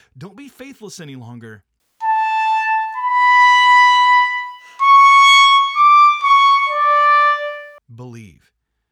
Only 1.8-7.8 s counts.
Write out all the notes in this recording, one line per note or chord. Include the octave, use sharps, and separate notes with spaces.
A5
B5
C#6
D6
C#6
D5